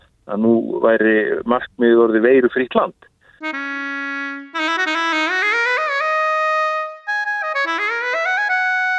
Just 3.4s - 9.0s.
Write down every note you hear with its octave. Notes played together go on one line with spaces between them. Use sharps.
D#4
C#4
E4
D#4
E4
F#4
D#4
E4
D#4
F#4
G#4
A#4
B4
D#5
C#5
D#5
G#5
G#5
D#5
C#5
E4
G#4
A#4
B4
E5
F#5
G#5
F#5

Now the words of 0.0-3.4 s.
að nú væri markmið orði veiru frítt land.